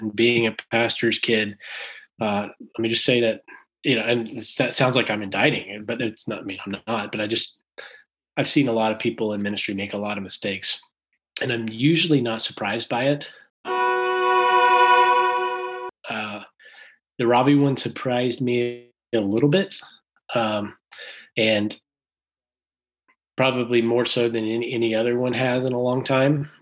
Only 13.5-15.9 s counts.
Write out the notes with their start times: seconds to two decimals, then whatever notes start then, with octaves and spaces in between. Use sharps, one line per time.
13.65 F#4 B4